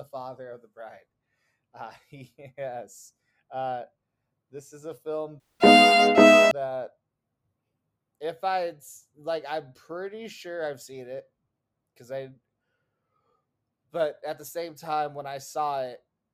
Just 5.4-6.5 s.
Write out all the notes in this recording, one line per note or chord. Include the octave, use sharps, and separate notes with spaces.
G#3 B3 D#4 F5
G#3 B3 D#4 E5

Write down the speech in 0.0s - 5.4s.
father of the bride. Uh, yes. Uh, this is a film